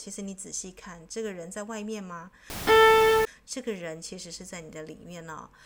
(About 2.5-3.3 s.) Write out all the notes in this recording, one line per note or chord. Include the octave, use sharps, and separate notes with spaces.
A4